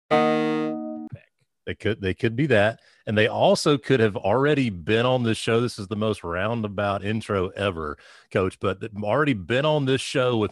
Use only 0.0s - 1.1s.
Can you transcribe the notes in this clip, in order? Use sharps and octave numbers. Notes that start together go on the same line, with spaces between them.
D#3 A#3 D#4 D#5 F#5 D#6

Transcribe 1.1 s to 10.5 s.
pick. They could they could be that. And they also could have already been on this show. This is the most roundabout intro ever, coach, but already been on this show with